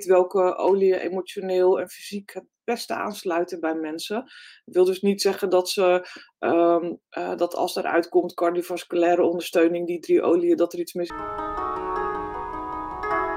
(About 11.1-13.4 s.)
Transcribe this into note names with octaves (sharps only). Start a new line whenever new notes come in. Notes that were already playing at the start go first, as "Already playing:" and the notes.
Already playing: D#4 A4
G#3
D#4
D#4 F#4
F#3
F#3 G#4
D#4
B3
D#4
D#4
F#3
G#4
E4 F#4